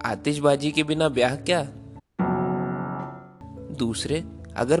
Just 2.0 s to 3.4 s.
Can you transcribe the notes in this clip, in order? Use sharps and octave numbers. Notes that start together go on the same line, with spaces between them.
F#1 B1 F#2 F3 F#3